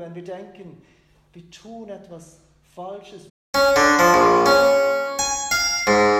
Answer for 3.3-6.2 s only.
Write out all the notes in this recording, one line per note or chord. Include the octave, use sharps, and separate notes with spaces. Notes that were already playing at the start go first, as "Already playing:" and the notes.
C#4
D3
F3
A#1
C#4
G#5
F5
G#2